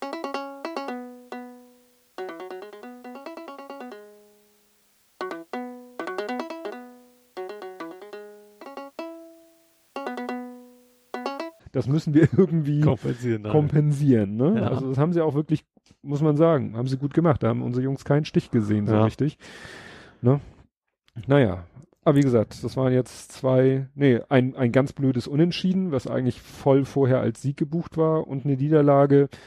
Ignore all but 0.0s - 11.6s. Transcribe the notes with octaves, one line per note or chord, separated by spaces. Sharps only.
C#4
E4
C#4
C#4
E4
C#4
B3
B3
F#3
E3
F#3
F#3
G#3
G#3
B3
B3
C#4
E4
E4
C#4
C#4
C#4
B3
G#3
F#3
E3
B3
E3
F#3
G#3
B3
E4
E4
G#3
B3
F#3
G#3
F#3
E3
F#3
G#3
G#3
E4
C#4
C#4
E4
C#4
B3
B3
B3
B3
C#4
E4